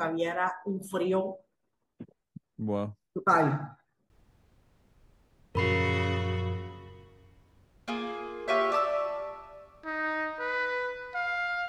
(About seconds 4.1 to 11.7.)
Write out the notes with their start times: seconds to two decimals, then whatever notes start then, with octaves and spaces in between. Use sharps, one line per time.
5.55 F#2 A#2 C#3 F3 F#4 A#4 B5 C7
7.88 A#3 F4 G#4
8.48 F4 G4 C#5 E5
8.72 D5 A5 D#6 E6
9.86 D#4
10.39 B4
11.15 F5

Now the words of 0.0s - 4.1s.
había era un frío Wow. brutal.